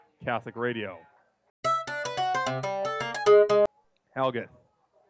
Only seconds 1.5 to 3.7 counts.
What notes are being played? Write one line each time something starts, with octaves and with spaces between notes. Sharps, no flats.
E5
D4
B4
F#4
C5
C3
G3
A4
A#3
G#5
G#3
G#3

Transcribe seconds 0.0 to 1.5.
Catholic Radio.